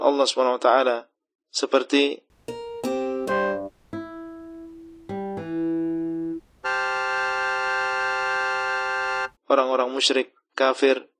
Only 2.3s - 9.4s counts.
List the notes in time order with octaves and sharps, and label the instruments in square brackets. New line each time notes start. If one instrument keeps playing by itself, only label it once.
[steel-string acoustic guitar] A#4
C4 G4
[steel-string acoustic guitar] G2 [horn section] G3 C5
[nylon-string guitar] E4
G3
E3
[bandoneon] G4 C5 A5 F6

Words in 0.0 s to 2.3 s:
Allah SWT seperti